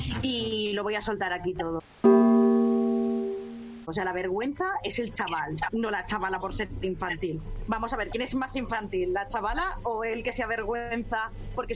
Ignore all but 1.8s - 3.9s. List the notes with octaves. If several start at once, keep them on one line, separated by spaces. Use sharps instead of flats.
A#3 G4